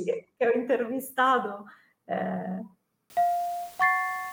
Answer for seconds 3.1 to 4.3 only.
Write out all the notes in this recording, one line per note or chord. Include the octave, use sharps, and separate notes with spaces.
F5
F#5 C#6 A6 C7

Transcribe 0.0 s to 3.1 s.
che, che, ho intervistato, eh,